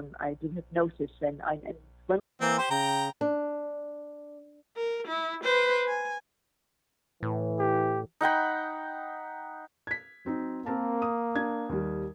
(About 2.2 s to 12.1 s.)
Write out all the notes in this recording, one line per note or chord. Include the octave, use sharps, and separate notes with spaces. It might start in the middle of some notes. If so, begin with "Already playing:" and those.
E3 A#3 C4
G4 C5
C#3 G5 A#5
D4
A#4
E4
B4 C5
G#5
A2 E3
G4
D#4 F#5 G5 B5
G#6 B6
F#3 C4 D#4
A#3 C4 A#4 A5
D#6
D4 G#6
D#2 G3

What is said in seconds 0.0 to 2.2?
and I do hypnosis, and I. And let